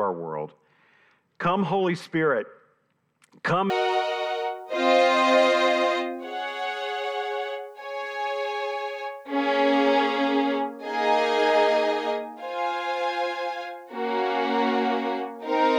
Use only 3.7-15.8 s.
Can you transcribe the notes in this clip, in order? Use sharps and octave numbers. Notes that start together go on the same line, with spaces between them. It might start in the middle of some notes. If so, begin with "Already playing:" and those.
Already playing: F#4 A#4 D#5 F#5
C4 F4 C5 D#5
G#4 C#5 F#5
G#4 C#5 G#5
A#3 C#4 G#4
A#3 D#4 G#4 D#5 G#5
F4 C5 F5 G#5
A#3 C#4 F#4
C4 D#4 A#4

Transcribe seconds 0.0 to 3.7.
our world. Come, Holy Spirit, come